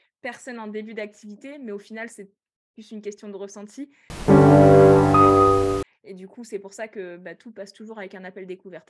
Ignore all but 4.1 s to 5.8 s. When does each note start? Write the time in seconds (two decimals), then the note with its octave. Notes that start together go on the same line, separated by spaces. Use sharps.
4.28 G2 D3 G3 C#4
5.14 D#6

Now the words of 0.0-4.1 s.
personnes en début d'activité, mais au final, c'est plus une question de ressenti.